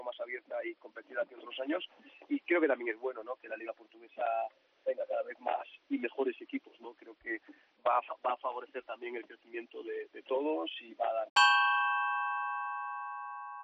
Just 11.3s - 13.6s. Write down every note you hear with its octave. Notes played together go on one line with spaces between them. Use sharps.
G#5 B5 C#6 G6 E7 G7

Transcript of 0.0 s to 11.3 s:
más abierta y competida que otros años y creo que también es bueno ¿no? que la liga portuguesa tenga cada vez más y mejores equipos. ¿no? Creo que va a, va a favorecer también el crecimiento de, de, todos y va a dar